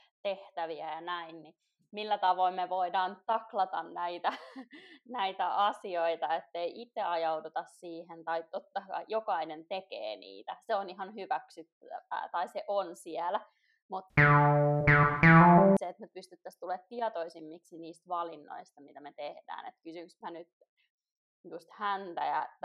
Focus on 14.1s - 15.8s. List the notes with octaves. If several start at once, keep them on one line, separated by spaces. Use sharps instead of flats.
D3
D3
E3
F3
G3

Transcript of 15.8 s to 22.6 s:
se, että me pystyttäisiin tulemaan tietoisimmiksi niistä valinnoista, mitä me tehdään, että kysynkö mä nyt just häntä ja,